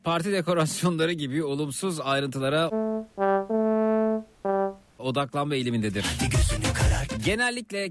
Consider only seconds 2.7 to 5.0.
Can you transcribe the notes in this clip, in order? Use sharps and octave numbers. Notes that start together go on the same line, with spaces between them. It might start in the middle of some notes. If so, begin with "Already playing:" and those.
Already playing: A3
G3
A3
G3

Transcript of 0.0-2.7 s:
parti dekorasyonları gibi olumsuz ayrıntılara